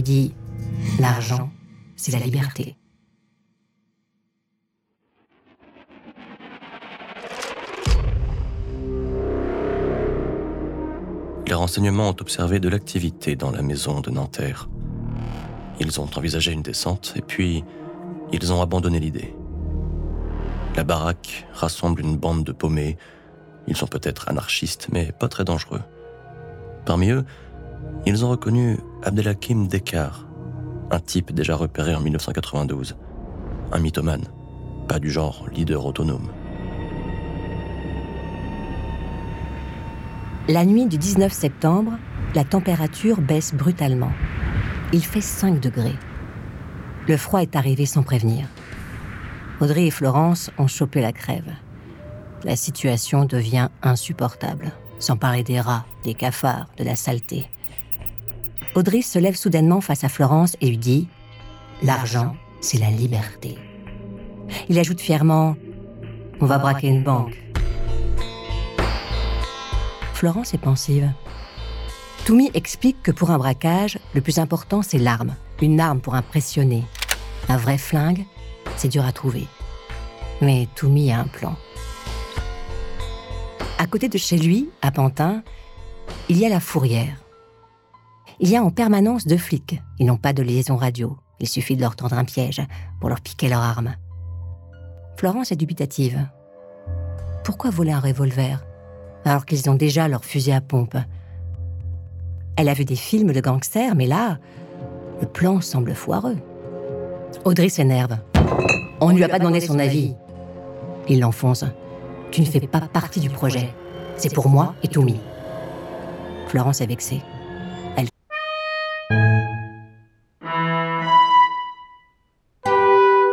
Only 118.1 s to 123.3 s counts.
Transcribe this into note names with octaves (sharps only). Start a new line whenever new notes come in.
D#5
A2 G#5
E3
B5
G4 B4